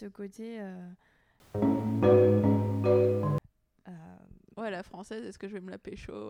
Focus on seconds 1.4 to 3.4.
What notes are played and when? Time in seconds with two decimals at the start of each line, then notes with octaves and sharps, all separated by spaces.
1.54 G#2
1.62 A2 C#4
2.03 G#2 F#4 B4 D5
2.43 G#2 C#4
2.84 F#4 B4 D5
3.23 D3